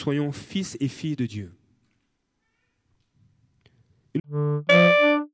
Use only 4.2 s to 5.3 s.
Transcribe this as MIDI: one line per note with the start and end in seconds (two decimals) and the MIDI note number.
4.27 4.57 50
4.69 4.87 53
4.69 5.14 74
4.99 5.20 62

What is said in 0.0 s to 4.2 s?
soyons fils et filles de Dieu. Il